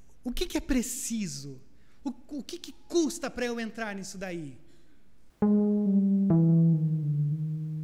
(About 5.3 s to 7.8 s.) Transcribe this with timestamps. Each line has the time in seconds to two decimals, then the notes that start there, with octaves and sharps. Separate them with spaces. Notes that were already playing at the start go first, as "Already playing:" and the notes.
5.42 G#3
5.86 G3
6.30 E3
6.73 D#3
7.03 D3
7.32 D#3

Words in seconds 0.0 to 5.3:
o que, é preciso? O, que custa para eu entrar nisso daí?